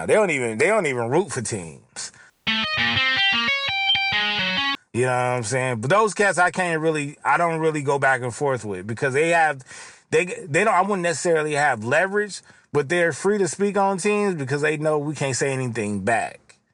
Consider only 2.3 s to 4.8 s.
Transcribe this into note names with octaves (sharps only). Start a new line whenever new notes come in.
A3
D#5
A#2
C4
G4
A#3
C#5
G5
G5
G#3
F#3
C#4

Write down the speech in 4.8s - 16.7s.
You know what I'm saying? But those cats I can't really I don't really go back and forth with because they have they they don't I wouldn't necessarily have leverage, but they're free to speak on teams because they know we can't say anything back.